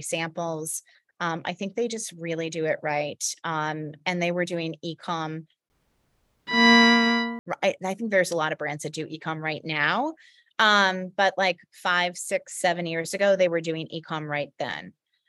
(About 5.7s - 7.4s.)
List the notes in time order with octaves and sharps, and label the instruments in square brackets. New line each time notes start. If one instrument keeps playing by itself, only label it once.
[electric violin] A#3 B5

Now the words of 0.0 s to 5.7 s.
samples. Um, I think they just really do it right. Um, and they were doing ecom.